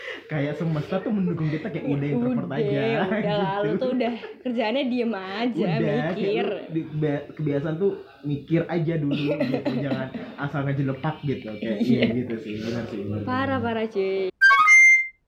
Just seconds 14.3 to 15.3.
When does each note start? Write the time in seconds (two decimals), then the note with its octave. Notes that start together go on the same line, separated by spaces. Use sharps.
14.42 G6
14.50 C#6
14.58 D#6
14.67 C7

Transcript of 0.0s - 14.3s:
kayak semesta tuh mendukung kita kayak ide introvert udah, aja udah gitu. lalu tuh udah kerjaannya diem aja, Udah, mikir. di- be- kebiasaan tuh mikir aja dulu gitu jangan asal ngejelepak gitu kayak iya gitu sih benar sih benar Parah parah cuy.